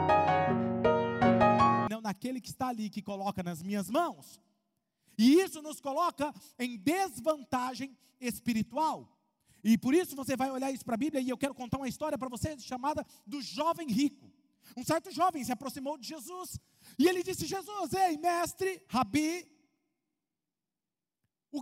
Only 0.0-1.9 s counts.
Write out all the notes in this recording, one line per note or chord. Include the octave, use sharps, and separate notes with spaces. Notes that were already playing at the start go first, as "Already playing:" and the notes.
Already playing: F#2 D#3 F#3 F#5 A#5
D#5 G#5
C#5 F#5
A#2 F#3
A#4 D#5
A#2 F#3 C#5 F#5
D#5 G#5
G#5 C#6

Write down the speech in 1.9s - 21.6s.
não naquele que está ali que coloca nas minhas mãos. E isso nos coloca em desvantagem espiritual. E por isso você vai olhar isso para a Bíblia e eu quero contar uma história para você chamada do jovem rico. Um certo jovem se aproximou de Jesus e ele disse: Jesus, ei, mestre, rabi, o